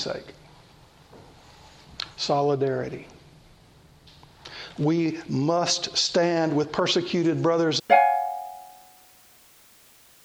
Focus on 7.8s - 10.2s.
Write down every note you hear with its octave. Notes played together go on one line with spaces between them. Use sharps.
C#5 F5 F#5 G#5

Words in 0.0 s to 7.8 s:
sake. Solidarity. We must stand with persecuted brothers